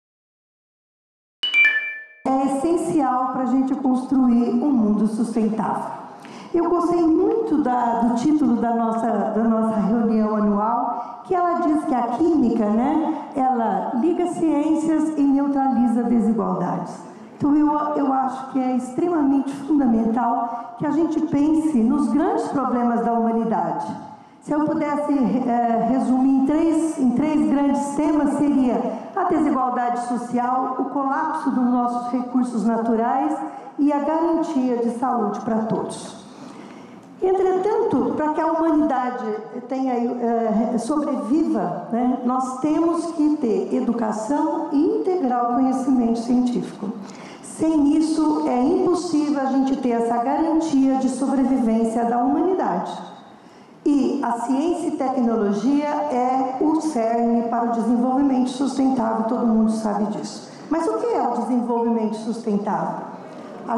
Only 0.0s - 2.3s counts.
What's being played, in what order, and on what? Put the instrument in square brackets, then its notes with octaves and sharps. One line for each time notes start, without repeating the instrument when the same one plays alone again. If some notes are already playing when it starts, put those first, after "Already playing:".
[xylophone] F#7
D7
A6